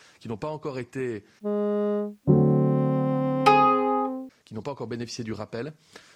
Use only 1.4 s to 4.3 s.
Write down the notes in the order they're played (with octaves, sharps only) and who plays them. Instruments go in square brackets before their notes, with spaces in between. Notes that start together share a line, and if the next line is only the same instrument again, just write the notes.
[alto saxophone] G#3
[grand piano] D3 F#3 A3 [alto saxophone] C4
[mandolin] G#4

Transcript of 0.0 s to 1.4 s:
qui n'ont pas encore été,